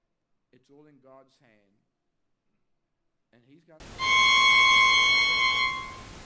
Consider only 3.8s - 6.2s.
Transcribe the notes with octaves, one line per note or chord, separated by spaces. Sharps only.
C6 C#6